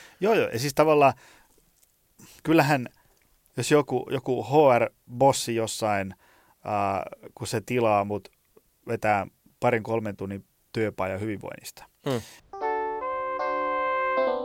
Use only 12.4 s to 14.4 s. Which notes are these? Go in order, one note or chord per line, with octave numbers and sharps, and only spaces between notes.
G4
D4 F#4 A4
C5
D4 F#4 C5
C4 E4
B3 D4